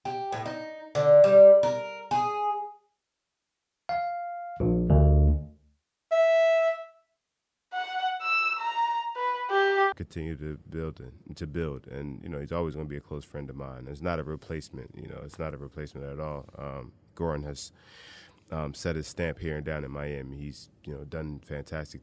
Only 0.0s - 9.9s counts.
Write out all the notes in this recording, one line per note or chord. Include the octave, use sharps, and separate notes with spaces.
G4
A2
D#4
D3
G3
A#4
G#4
F5
A#1
D2
E5
F#5
E6
A#5
B4
G4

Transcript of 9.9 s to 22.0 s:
continuing to build and to build. And you know, he's always going to be a close friend of mine. It's not a replacement. You know, it's not a replacement at all. Um, Goran has um, set his stamp here and down in Miami. He's you know done fantastic